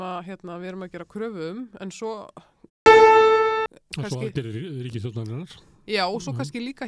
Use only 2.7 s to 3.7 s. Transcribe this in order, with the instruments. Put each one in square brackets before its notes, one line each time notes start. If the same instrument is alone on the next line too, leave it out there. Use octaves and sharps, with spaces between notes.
[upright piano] A4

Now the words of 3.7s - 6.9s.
svo kannski, aðgerir ríkistjóðnarinnar já og svo Mhm. kannski líka